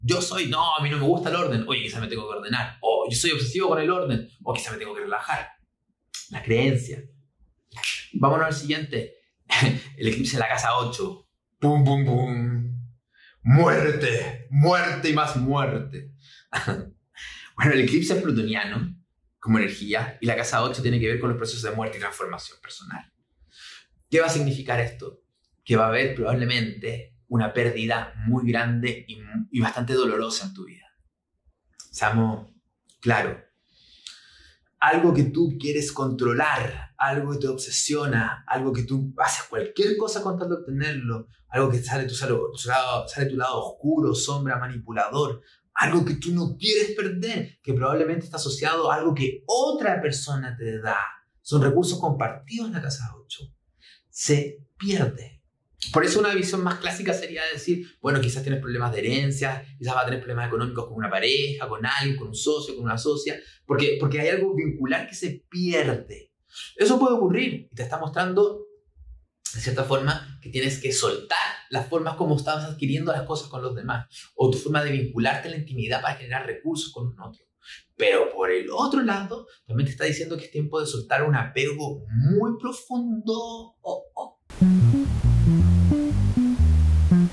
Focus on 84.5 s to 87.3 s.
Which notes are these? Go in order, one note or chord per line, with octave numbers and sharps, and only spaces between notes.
F#3
A#2
C#4
D1
A#1
E3
F2
D4
G1
B3
D#2
F3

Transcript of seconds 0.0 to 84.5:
Yo soy, no, a mí no me gusta el orden. Oye, quizá me tengo que ordenar. O yo soy obsesivo con el orden. O quizá me tengo que relajar. La creencia. Vámonos al siguiente. El eclipse de la casa 8. Pum, pum, pum. Muerte, muerte y más muerte. bueno, el eclipse es plutoniano como energía y la casa 8 tiene que ver con los procesos de muerte y transformación personal. ¿Qué va a significar esto? Que va a haber probablemente una pérdida muy grande y, bastante dolorosa en tu vida. Seamos claro. Algo que tú quieres controlar, algo que te obsesiona, algo que tú haces cualquier cosa con tal de obtenerlo, algo que sale tu, sale tu lado oscuro, sombra, manipulador, algo que tú no quieres perder, que probablemente está asociado a algo que otra persona te da. Son recursos compartidos en la casa 8 se pierde. Por eso una visión más clásica sería decir, bueno, quizás tienes problemas de herencia, quizás va a tener problemas económicos con una pareja, con alguien, con un socio, con una socia, porque, porque hay algo vincular que se pierde. Eso puede ocurrir y te está mostrando, de cierta forma, que tienes que soltar las formas como estabas adquiriendo las cosas con los demás, o tu forma de vincularte a la intimidad para generar recursos con un otro. Pero por el otro lado, también te está diciendo que es tiempo de soltar un apego muy profundo,